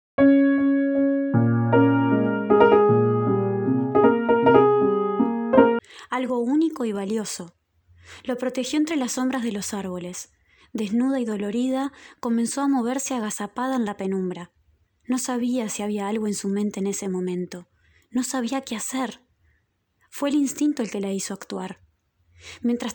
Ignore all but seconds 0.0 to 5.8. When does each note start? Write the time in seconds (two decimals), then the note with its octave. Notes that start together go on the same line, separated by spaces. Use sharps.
0.18 C#4 C#5
0.58 C#4
0.95 C#4
1.34 A#2
1.72 C#4 A#4
2.11 G#3
2.49 G#3 G#4
2.60 A#4
2.72 G#4
2.89 A#2
3.27 G3
3.66 C3
3.95 G#4
4.03 A#3 A#4
4.29 A#4
4.42 C3 A#4
4.54 G#4
4.81 G3
5.19 A#3
5.53 C5
5.57 A#3 A#4